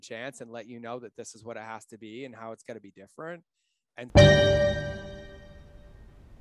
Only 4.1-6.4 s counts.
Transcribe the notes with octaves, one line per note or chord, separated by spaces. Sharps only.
G#1 D2 G3 D5 G6 A#6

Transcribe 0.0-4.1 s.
chance and let you know that this is what it has to be and how it's going to be different. And